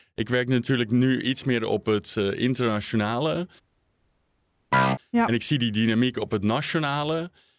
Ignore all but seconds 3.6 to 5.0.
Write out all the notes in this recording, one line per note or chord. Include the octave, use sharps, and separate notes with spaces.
C2 B5 F6